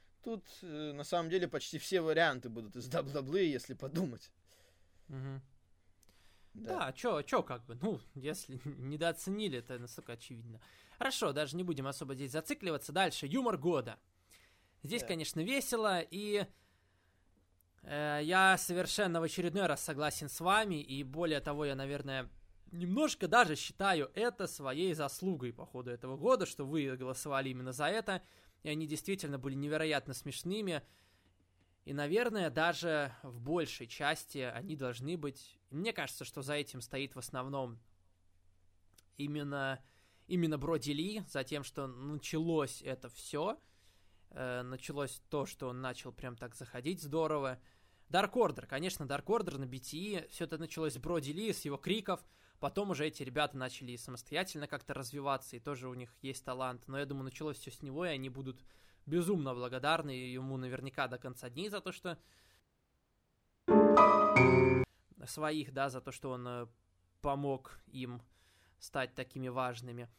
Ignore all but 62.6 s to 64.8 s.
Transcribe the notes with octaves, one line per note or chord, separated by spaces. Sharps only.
G#3 A3 D4 F4
D#5 E5 B5 D6 D#6
F#2 C3 C#7 D7